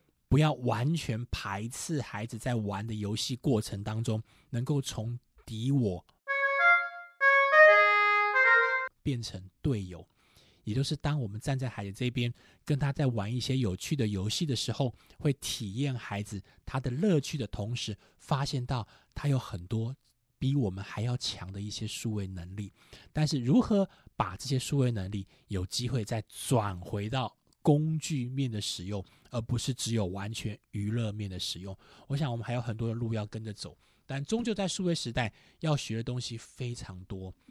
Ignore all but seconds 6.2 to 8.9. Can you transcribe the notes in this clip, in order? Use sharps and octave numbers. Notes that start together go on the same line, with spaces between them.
C#5
C#5
F5
C#5
D#5
G#4
C5
A#4
C5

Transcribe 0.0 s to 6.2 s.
不要完全排斥孩子在玩的游戏过程当中，能够从敌我